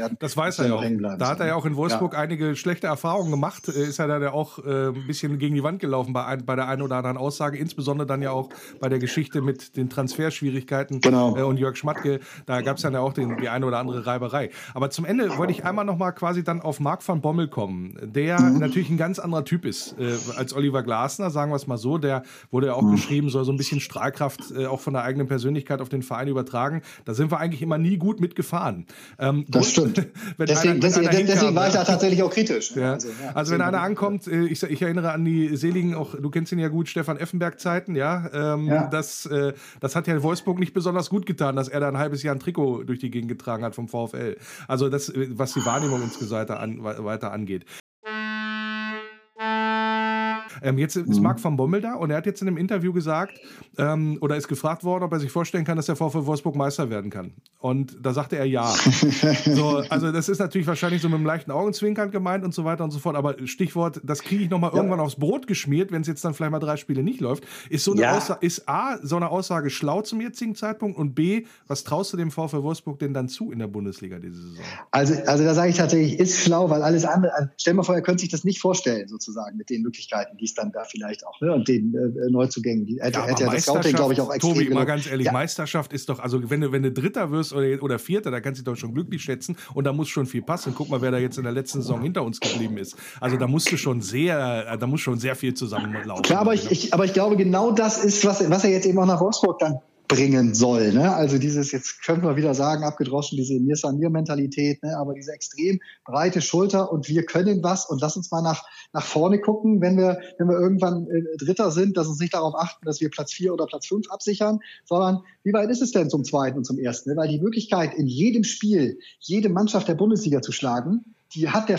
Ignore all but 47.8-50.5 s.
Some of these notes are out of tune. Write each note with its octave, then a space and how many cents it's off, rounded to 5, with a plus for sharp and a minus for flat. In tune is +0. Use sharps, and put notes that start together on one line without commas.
A3 -30
A3 +0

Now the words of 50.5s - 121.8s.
Ähm, jetzt ist mhm. Marc van Bommel da und er hat jetzt in einem Interview gesagt, ähm, oder ist gefragt worden, ob er sich vorstellen kann, dass der VfL Wolfsburg Meister werden kann. Und da sagte er ja. so, also das ist natürlich wahrscheinlich so mit einem leichten Augenzwinkern gemeint und so weiter und so fort. Aber Stichwort, das kriege ich nochmal ja. irgendwann aufs Brot geschmiert wenn es jetzt dann vielleicht mal drei Spiele nicht läuft. Ist so eine Ja. Aussage, ist A, so eine Aussage schlau zum jetzigen Zeitpunkt und B, was traust du dem VfL Wolfsburg denn dann zu in der Bundesliga diese Saison? Also, also da sage ich tatsächlich, ist schlau, weil alles andere, also stell mal vor, er könnte sich das nicht vorstellen, sozusagen, mit den Möglichkeiten, die es dann da vielleicht auch, ne, und den äh, Neuzugängen. Die, er hätte, hätte ja das Scouting, glaube ich, auch extrem Tobi, mal ganz ehrlich, Ja. Meisterschaft ist doch, also wenn du, wenn du Dritter wirst oder, oder Vierter, da kannst du dich doch schon glücklich schätzen und da muss schon viel passen. Guck mal, wer da jetzt in der letzten Saison hinter uns geblieben ist. Also da musst du schon sehr, da muss schon sehr viel zusammenlaufen. Klar, aber ich, ich, aber ich glaube, genau das ist, was, was er jetzt eben auch nach Wolfsburg dann bringen soll. Ne? Also dieses, jetzt können wir wieder sagen, abgedroschen, diese Mir-San-Mir-Mentalität, ne? aber diese extrem breite Schulter und wir können was und lass uns mal nach, nach vorne gucken, wenn wir, wenn wir irgendwann äh, Dritter sind, dass uns nicht darauf achten, dass wir Platz vier oder Platz fünf absichern, sondern wie weit ist es denn zum zweiten und zum ersten? Ne? Weil die Möglichkeit, in jedem Spiel jede Mannschaft der Bundesliga zu schlagen, die hat der